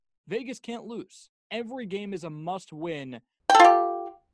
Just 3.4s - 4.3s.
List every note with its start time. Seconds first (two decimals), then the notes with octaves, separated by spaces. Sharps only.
3.50 G5
3.54 A4
3.59 F4
3.64 G4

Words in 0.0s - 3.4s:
Vegas can't lose. Every game is a must win